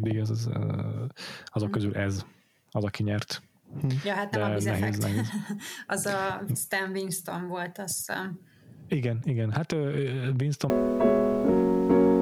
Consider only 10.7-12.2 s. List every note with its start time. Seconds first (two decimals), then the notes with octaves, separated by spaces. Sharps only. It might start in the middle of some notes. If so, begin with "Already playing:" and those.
Already playing: G#3 B3 F#4 C#5 E5
11.00 G#3 B3 F#4 C#5 E5
11.44 F#3 A#3 C#4
11.89 F#3 A#3 C#4